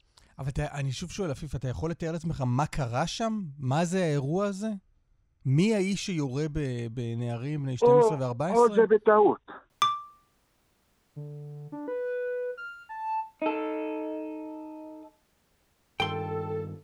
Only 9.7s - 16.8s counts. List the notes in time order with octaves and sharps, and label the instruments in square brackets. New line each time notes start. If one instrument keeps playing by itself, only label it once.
[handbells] D6
[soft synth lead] D3
D4
B4
F6
A5
[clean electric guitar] D#4 A4
[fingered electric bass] G2 D#3 [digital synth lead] A4 [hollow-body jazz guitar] G5 C6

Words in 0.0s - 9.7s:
אבל אתה, אני שוב שואל, עפיף, אתה יכול לתאר לעצמך מה קרה שם? מה זה האירוע הזה? מי האיש שיורה בנערים בני 12 ו-14? או זה בטעות,